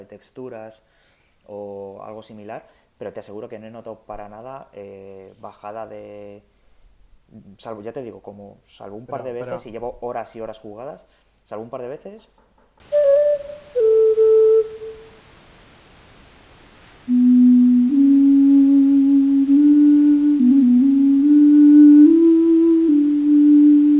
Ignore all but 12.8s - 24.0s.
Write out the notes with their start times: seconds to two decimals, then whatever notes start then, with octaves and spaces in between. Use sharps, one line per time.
12.92 D5
13.04 C#5
13.16 D5
13.75 B4
13.80 A4
14.16 A4
17.08 B3
17.90 D4
17.95 C#4
19.47 C#4
19.56 D4
20.40 B3
20.51 C#4
20.62 B3
20.81 C#4
21.23 D4
22.06 E4
22.88 D4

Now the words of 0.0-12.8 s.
de texturas o algo similar, pero te aseguro que no he notado para nada eh, bajada de... Salvo, ya te digo, como salvo un par de veces pero- y llevo horas y horas jugadas, salvo un par de veces,